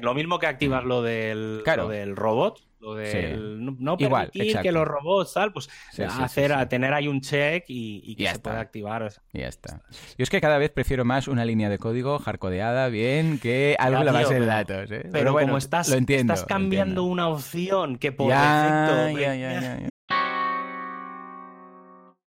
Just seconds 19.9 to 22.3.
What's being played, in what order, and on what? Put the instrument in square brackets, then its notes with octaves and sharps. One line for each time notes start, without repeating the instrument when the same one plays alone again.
[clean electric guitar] F#3 C4 D#4 F#4 G4 C#5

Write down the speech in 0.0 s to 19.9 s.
Lo mismo que activas lo del, lo del robot lo de no permitir que los robots, tal, pues hacer, a tener ahí un check y, que se pueda activar. Ya está. Yo es que cada vez prefiero más una línea de código hardcodeada bien que algo en la base de datos. ¿eh? Pero, bueno, como estás, estás cambiando una opción que por defecto